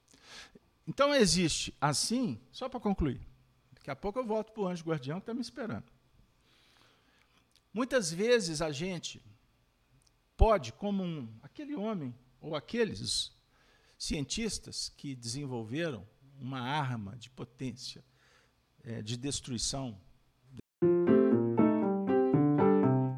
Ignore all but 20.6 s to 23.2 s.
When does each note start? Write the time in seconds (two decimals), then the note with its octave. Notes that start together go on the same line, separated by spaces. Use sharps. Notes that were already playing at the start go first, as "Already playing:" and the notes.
20.82 F3
21.07 A3 C4 G4
21.31 A#2
21.57 A3 D#4 A4
21.82 G3
22.07 C4 G4
22.33 D3
22.58 G3 D4 A4
22.83 C3